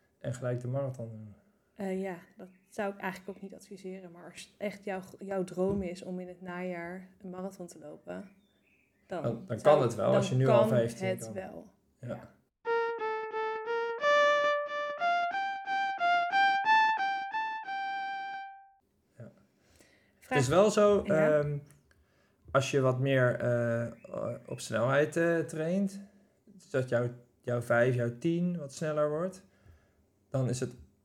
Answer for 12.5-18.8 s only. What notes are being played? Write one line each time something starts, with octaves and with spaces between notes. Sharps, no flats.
A#4
A4
A4
A#4
D5
D5
F5
G5
G5
F5
G5
A5
G5
A5
G5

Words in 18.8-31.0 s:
Ja. Vraag, Het is wel zo, Ja. ehm, als je wat meer eh, op snelheid eh, traint, dat jouw, jouw 5, jouw 10 wat sneller wordt, dan is het